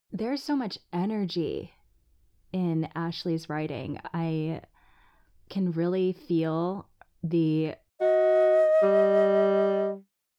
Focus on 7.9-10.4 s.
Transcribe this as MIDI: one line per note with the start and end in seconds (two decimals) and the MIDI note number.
8.01 8.66 66
8.01 9.91 75
8.83 9.96 55